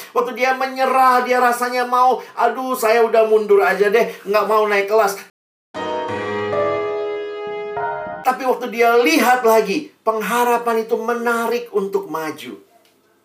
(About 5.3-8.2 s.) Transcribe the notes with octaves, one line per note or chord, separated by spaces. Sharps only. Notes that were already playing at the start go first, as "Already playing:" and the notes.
F#2 A3 D#4 A#4 B4 D#5 A#5
G#2 G#4
E4 D5
D#5 F5 G5 A#5 C6 F#6